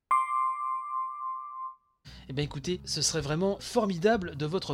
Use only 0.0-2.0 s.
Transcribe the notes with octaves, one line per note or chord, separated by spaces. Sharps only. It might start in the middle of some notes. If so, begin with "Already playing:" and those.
C6 D6